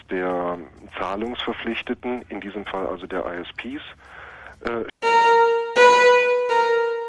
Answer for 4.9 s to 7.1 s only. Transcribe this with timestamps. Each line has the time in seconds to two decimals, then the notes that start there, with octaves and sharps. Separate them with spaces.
5.03 A#4
5.76 B4
6.49 A#4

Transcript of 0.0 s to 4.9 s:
der Zahlungsverpflichteten, in diesem Fall also der ISPs, äh,